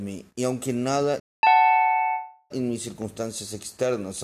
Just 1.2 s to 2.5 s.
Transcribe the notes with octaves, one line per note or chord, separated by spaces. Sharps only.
F#5 A5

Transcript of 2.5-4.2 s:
en mis circunstancias externas